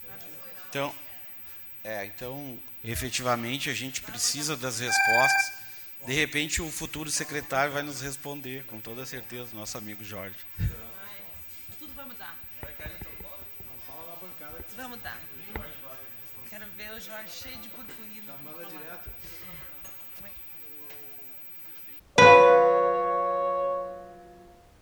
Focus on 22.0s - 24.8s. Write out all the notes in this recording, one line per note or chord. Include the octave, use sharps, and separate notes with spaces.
F#3 F4 B4 C#5